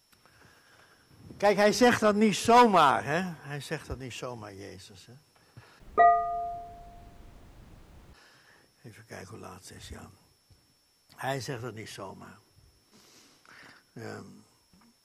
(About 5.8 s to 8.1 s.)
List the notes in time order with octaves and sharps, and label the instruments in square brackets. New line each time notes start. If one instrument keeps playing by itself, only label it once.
[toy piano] A4 F5